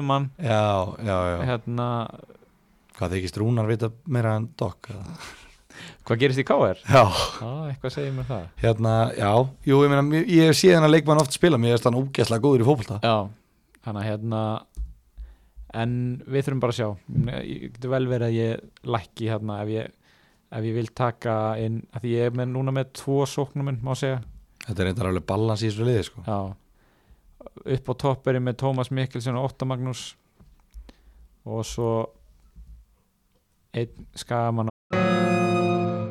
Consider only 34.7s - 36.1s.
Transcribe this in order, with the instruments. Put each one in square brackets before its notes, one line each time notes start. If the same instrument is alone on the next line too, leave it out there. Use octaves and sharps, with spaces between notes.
[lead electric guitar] A2 [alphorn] F3 [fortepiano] F#3 [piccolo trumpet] D#6